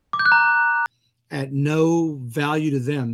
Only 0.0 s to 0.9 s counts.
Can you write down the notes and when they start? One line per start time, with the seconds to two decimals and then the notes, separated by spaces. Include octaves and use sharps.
0.13 D6
0.19 G6
0.26 F#6
0.32 A#5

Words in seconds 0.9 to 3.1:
at no value to them.